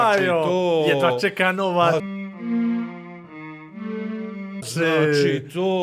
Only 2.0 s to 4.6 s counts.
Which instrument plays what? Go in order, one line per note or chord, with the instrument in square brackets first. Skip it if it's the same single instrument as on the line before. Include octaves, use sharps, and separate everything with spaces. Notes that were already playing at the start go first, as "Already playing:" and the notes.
Already playing: [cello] G3
[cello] F3 [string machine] A#3
[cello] D#3
[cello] G3 [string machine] A3
[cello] G3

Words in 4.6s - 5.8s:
Znači to,